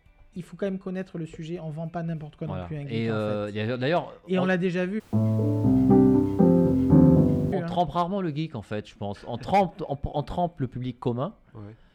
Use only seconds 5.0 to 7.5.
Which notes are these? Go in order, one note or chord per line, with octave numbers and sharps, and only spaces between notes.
A2
A3 D4
C2
C3 G3 D4 G4
G2
F3 C4 G4
F1
D#2 D3 F3 C4
G1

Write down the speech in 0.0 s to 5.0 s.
il faut quand même connaître le sujet. On vend pas n'importe quoi Voilà. non plus un geek. Et en euh, fait. d'ailleurs, Et on, l'a déjà vu.